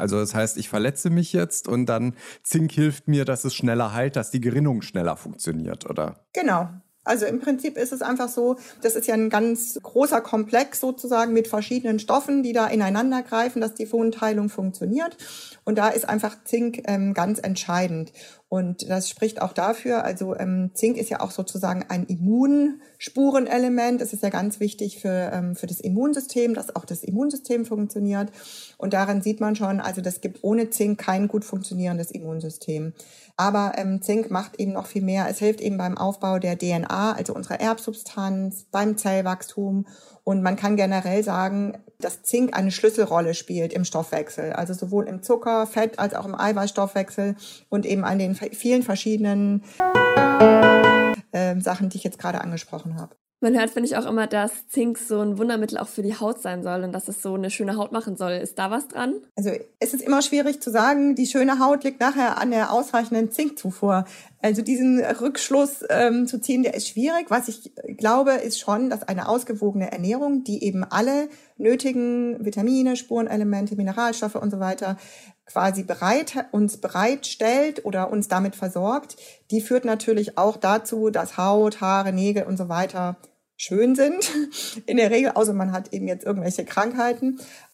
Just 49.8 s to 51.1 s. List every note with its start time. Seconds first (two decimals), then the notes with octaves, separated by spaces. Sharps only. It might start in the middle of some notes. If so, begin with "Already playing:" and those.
Already playing: F#4
49.95 B4
50.17 C#4
50.40 A3
50.62 B4
50.84 B4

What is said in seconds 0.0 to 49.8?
Also das heißt, ich verletze mich jetzt und dann Zink hilft mir, dass es schneller heilt, dass die Gerinnung schneller funktioniert, oder? Genau. Also im Prinzip ist es einfach so, das ist ja ein ganz großer Komplex sozusagen mit verschiedenen Stoffen, die da ineinander greifen, dass die Wundheilung funktioniert. Und da ist einfach Zink ähm, ganz entscheidend. Und das spricht auch dafür, also ähm, Zink ist ja auch sozusagen ein Immunspurenelement. Es ist ja ganz wichtig für, ähm, für das Immunsystem, dass auch das Immunsystem funktioniert. Und daran sieht man schon, also das gibt ohne Zink kein gut funktionierendes Immunsystem. Aber ähm, Zink macht eben noch viel mehr. Es hilft eben beim Aufbau der DNA, also unserer Erbsubstanz, beim Zellwachstum. Und man kann generell sagen, dass Zink eine Schlüsselrolle spielt im Stoffwechsel. Also sowohl im Zucker, Fett als auch im Eiweißstoffwechsel und eben an den vielen verschiedenen